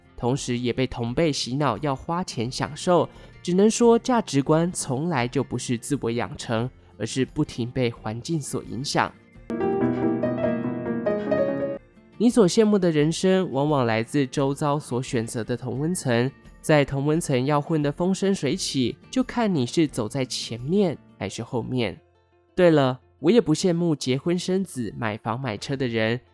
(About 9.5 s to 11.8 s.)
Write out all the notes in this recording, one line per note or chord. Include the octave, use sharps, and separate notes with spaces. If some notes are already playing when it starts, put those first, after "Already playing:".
Already playing: A#3 D#4 E4
A#3 G4
G4
B2 E4
G4
A#3 E4
B2 D#5
E5
A#3 D#5
B2
A#3
G#3 D#5
C#3 D#5
C#5
C#3
C#5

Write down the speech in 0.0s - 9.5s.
同时也被同辈洗脑要花钱享受，只能说价值观从来就不是自我养成，而是不停被环境所影响。